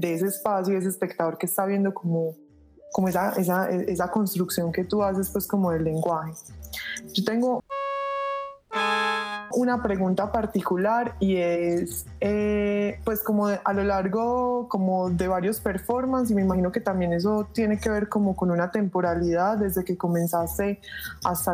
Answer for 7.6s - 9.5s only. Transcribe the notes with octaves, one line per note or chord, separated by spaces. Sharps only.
C#5
G#3 A4 G#5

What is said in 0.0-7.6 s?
de ese espacio, ese espectador que está viendo como, como esa, esa, esa construcción que tú haces pues como del lenguaje. Yo tengo